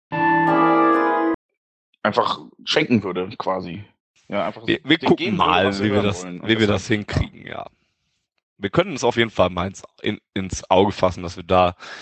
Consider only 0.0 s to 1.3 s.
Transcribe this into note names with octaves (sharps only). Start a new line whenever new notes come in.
E3 D4 A5
A#3 C4 C#4 E4 G#4 D5
E3 B4 C6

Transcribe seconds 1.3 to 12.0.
einfach schenken würde, quasi. Ja, einfach wir, wir gucken mal, wie wir das, wie wir das hinkriegen, ja wir können es auf jeden Fall mal ins, in, ins Auge fassen, dass wir da